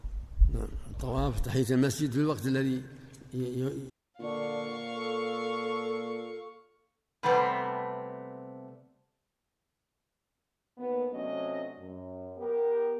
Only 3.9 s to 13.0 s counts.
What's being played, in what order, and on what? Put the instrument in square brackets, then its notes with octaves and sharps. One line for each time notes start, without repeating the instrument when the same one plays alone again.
[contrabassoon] A#2 [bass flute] D3 [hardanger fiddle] F5 C#6
[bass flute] A4
[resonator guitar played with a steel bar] C3 G3 A3 B3 C4 D4
[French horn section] D#2 B3
C3 F#3 A3 C#4 D4 D#5
F#2
B3 G4 A#4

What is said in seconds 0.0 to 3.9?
نعم. الطواف تحية المسجد في الوقت الذي